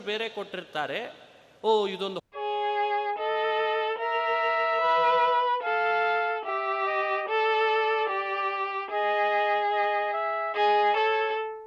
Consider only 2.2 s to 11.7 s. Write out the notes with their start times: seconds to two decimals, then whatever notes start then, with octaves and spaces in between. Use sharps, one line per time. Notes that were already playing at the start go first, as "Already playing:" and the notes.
2.36 G#4 C#5
3.18 A4 D#5
3.99 A#4 E5
4.81 B4
5.63 A4 F5
6.45 G4 E5
6.86 D#5
7.28 A4 D5
8.09 G4
8.91 G#4 D#5
9.73 D#5
10.14 E5
10.55 G#4 D#5
10.96 A4 C#5